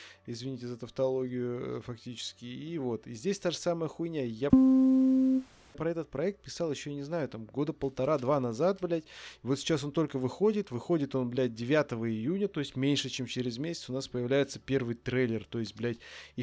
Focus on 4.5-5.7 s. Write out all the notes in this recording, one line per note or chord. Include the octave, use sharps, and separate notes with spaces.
C4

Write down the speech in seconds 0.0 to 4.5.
извините за тавтологию э, фактически, и вот, и здесь та же самая хуйня, я